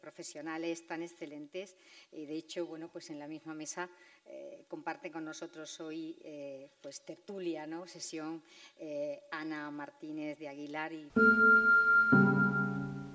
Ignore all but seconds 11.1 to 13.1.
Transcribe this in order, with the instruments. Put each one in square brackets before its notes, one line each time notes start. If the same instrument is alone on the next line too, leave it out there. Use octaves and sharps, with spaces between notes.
[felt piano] A3 [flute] F6
[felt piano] C#3 G3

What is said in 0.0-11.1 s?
profesionales tan excelentes. De hecho, bueno, pues en la misma mesa eh, comparte con nosotros hoy eh, pues tertulia, ¿no? sesión eh, Ana Martínez de Aguilar y